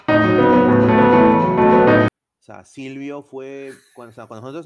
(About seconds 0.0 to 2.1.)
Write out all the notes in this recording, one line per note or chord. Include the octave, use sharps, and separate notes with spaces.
A2 D#4
F#3
C#3 B3
F#3 B3
A2
F#3
A3
C#3 B3
E3 A3
C#3
F#3
B2 A3
F#3 B3
A2 D#4